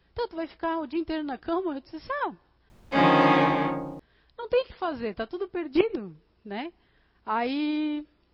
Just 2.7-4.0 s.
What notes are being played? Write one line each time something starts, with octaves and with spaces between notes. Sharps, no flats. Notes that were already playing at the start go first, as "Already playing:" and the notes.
D3 D#3 F3 G#3 C#4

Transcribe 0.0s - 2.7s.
então tu vai ficar o dia inteiro na cama? Eu disse ah,